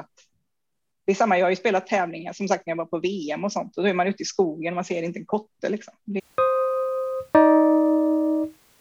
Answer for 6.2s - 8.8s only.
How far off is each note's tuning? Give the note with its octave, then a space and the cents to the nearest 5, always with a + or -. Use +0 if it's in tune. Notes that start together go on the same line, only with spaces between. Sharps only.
C5 +0 D#6 +0
D#4 +15 D5 +0